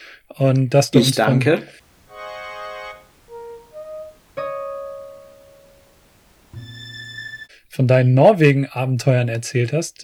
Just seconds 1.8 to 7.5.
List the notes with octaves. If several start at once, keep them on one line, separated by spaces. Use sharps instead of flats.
G#4 C5 D#5 F#5 C#6
A#4
D#5
C#5 D#5 D#6
A#2 C4 A6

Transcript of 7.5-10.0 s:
von deinen Norwegen-Abenteuern erzählt hast.